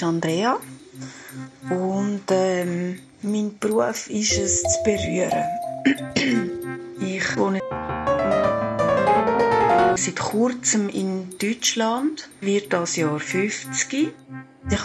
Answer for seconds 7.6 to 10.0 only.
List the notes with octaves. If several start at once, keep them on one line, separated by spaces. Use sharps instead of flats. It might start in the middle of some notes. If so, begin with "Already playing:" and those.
Already playing: C5
D#2
D#2
D3 C#5
E5
G3
D#5
A2 D5
A2
E3 D5
C#5
G3 C5
G#4
A3 A4
A#4
C2
A#4
A#2 A4
G#4
F#3 F4
F#4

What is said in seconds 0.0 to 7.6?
Andrea und ähm, mein Beruf ist es zu berühren. ich wohne